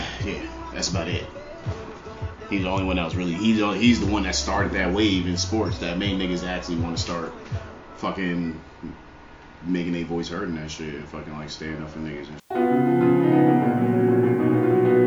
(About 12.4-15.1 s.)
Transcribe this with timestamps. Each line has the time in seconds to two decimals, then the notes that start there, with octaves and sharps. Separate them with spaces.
12.50 F#4
12.55 B3 F4
12.70 C#3
12.86 F3
13.01 C#3 F4
13.17 B3
13.23 D#4
13.32 B3
13.47 A#3
13.62 A#2
13.77 F#3
13.93 F#3 C#4
14.08 A#2
14.23 A#2
14.39 B2 D#4
14.54 B3
14.63 F4
14.71 F#3
14.85 B3 F#4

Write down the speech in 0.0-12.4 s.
yeah, that's about it. He's the only one that was really he's the, he's the one that started that wave in sports that made niggas actually want to start fucking making their voice heard in that shit and fucking like standing up for niggas and